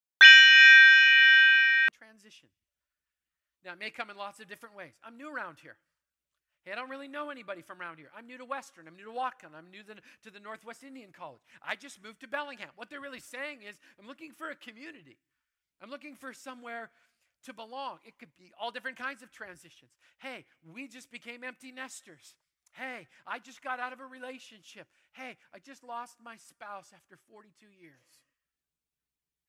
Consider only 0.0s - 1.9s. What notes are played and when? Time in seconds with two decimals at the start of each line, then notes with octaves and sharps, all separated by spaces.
0.21 G6 A#6 D7 D#7 F#7